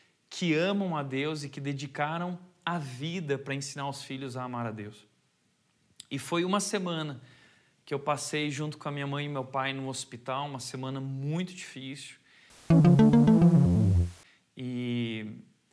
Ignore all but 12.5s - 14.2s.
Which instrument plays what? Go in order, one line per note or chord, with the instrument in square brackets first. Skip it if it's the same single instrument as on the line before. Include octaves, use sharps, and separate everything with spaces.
[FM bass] E3 [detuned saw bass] C#4
[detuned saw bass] D3
[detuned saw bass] C#3 [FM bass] F3
[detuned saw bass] D3 [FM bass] A3
[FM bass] A#3
[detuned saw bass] E3 [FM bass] A3
[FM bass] F3
[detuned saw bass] C#3
F2
A2
G2
F2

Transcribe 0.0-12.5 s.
que amam a Deus e que dedicaram a vida para ensinar os filhos a amar a Deus. E foi uma semana que eu passei junto com a minha mãe e meu pai no hospital, uma semana muito difícil.